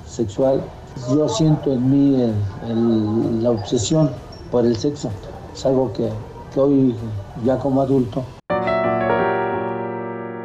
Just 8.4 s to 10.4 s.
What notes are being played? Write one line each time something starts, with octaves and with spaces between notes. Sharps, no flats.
A#2 F#3 D5
E5
A#2 F#3 D5
C#5
A#4
A#2 F#3 G4
A#2 F#3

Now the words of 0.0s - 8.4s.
sexual, yo siento en mí el- el- la obsesión por el sexo. Es algo que, que hoy, ya como adulto,